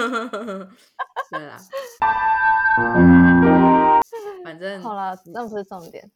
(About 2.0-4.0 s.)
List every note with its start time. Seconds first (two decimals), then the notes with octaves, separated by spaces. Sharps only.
2.02 A5 B5 D6 G6
2.77 A#2 G6
2.94 F2
3.43 D#4 G4 A#4
3.58 G5 A#5 C6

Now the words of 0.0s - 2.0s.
对啦，